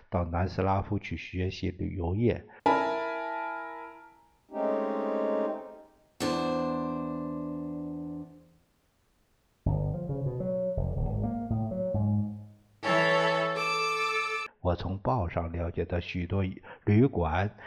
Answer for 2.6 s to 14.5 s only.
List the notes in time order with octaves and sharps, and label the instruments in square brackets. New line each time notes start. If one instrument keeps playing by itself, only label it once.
[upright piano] E4 A#4 G#5 A5 B5
[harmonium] G#3 A3 C4 C#4 D#4 G4
[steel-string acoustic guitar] E2 D4 C5
[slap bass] G1
F3
C#3
B2
F#3
F1
D1
G#1
A#3
A2
F#3
G#2
[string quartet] E3 A4 C#5
A4 D6 E6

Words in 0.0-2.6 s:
到南斯拉夫去学习旅游业。